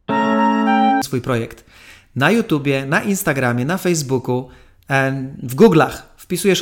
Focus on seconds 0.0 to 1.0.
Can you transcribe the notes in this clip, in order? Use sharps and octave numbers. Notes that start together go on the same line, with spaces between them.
A3 C#4 A#5
A#5
G5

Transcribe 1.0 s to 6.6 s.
swój projekt. Na YouTubie, na Instagramie, na Facebooku, w Google'ach wpisujesz